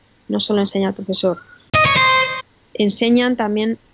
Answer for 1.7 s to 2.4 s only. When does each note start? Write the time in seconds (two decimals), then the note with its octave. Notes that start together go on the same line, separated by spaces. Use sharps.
1.75 D#5
1.86 C#5
1.97 C5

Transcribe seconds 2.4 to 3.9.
enseñan también